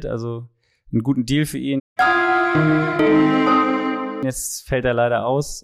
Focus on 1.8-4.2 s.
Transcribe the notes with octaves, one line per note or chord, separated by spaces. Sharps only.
E4 F4 F#5 A#5 D#6 F6 G#6
D#3
G#3 C4 D#4 A4
C5 A5 D#6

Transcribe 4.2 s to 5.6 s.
Jetzt fällt er leider aus.